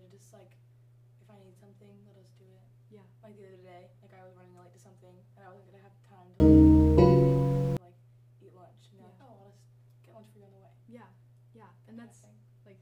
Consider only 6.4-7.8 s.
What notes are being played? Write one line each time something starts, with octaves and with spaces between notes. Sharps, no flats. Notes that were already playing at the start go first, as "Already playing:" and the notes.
Already playing: D#2 C#3 G#3 D#4 A#4
C#3 F#3 C#4 F4 B4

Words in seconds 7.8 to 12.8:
like eat lunch. And they're Yeah. like, oh, I'll just get lunch for you on the way. Yeah, yeah, and of that's thing. like